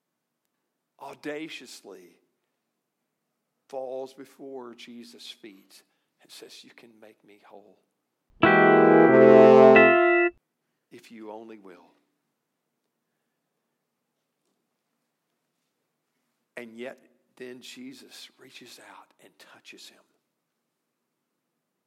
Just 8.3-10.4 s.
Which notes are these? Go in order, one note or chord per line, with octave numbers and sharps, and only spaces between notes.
E3 G#3 A#3 E4 F#4 G4
C3 A3
F4 E5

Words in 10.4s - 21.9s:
if you only will. And yet, then Jesus reaches out and touches him.